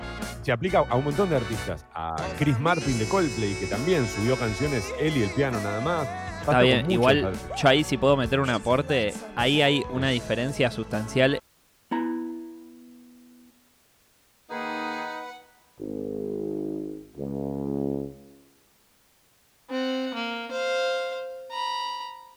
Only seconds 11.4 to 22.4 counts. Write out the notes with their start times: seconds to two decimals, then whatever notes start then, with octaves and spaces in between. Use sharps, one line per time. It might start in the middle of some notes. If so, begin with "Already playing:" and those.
11.91 B3 E4 A#5
14.50 D#3 A#3 D#4 G#4 B4 F#5
15.79 G#1
17.16 C#2
19.70 C4 F#5
20.14 A#3
20.51 C5 F5
21.51 A#5 B5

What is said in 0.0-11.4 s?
Se aplica a un montón de artistas. A Chris Martin de Coldplay, que también subió canciones él y el piano nada más. Está bien, igual yo ahí si puedo meter un aporte, ahí hay una diferencia sustancial